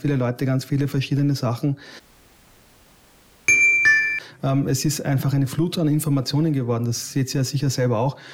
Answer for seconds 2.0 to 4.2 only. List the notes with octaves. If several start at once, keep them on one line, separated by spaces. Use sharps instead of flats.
D7
A6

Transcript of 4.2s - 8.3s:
Ähm, es ist einfach eine Flut an Informationen geworden. Das seht ihr ja sicher selber auch.